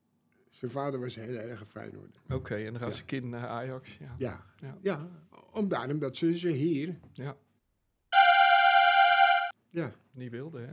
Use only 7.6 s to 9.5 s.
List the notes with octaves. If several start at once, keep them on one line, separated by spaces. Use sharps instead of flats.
F5 G5 F#6